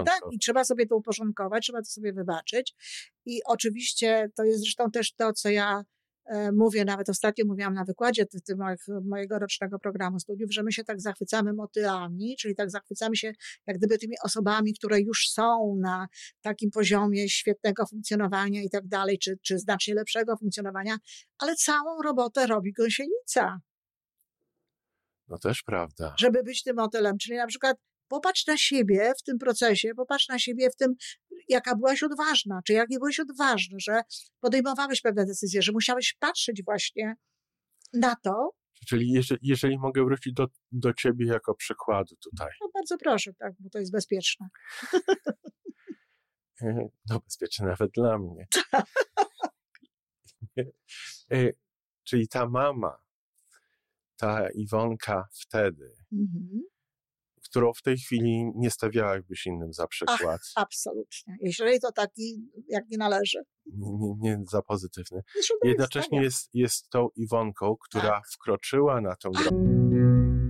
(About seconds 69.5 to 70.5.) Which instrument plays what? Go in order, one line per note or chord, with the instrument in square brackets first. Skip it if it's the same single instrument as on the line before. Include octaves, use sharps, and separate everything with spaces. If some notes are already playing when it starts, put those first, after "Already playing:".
Already playing: [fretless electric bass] G#1 F#3
B2
B2
B1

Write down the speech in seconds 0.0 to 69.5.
tak. I trzeba sobie to uporządkować, trzeba to sobie wybaczyć. I oczywiście to jest zresztą też to, co ja e, mówię, nawet ostatnio mówiłam na wykładzie ty, ty moich, mojego rocznego programu studiów, że my się tak zachwycamy motylami, czyli tak zachwycamy się jak gdyby tymi osobami, które już są na takim poziomie świetnego funkcjonowania i tak dalej, czy, czy znacznie lepszego funkcjonowania, ale całą robotę robi gąsienica. No też prawda. Żeby być tym motylem. Czyli na przykład popatrz na siebie w tym procesie, popatrz na siebie w tym, jaka byłaś odważna, czy jak nie byłeś odważny, że podejmowałeś pewne decyzje, że musiałeś patrzeć właśnie na to. Czyli jeżeli, jeżeli mogę wrócić do, do ciebie jako przykładu tutaj. No bardzo proszę, tak, bo to jest bezpieczne. No bezpieczne nawet dla mnie. E, czyli ta mama, ta Iwonka wtedy, mhm którą w tej chwili nie stawiałabyś innym za przykład. Ach, absolutnie. Jeżeli to taki, jak nie należy. Nie, nie za pozytywny. Jednocześnie jest, jest tą Iwonką, która tak. wkroczyła na tą drogę,